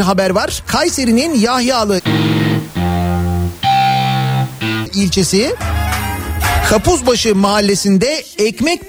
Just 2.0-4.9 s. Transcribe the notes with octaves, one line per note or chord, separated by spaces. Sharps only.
A2 D#3
F2
C2 G5
A2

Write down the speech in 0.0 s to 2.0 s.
haber var. Kayseri'nin Yahyalı